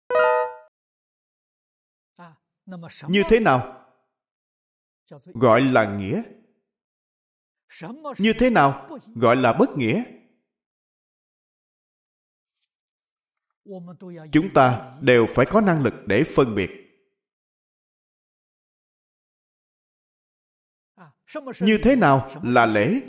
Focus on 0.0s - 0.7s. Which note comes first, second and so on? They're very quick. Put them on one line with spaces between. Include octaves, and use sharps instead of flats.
B4 D#5 F6 A5